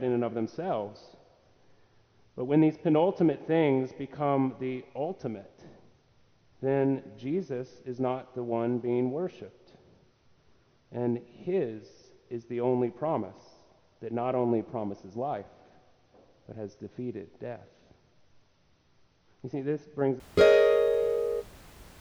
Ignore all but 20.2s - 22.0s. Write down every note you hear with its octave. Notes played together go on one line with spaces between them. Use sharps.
G#4 A#4 C#5 D#5